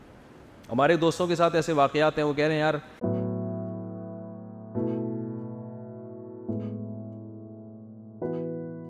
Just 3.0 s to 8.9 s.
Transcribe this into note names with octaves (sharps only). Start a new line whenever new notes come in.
A2 F#3 B3
B2 A3 E4
A2 G#3 B3
E3 B3 F#4 B4